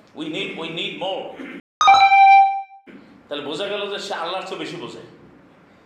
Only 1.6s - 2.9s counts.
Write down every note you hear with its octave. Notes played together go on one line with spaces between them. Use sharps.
D#6
G5
E6
G5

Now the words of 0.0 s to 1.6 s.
We need we need more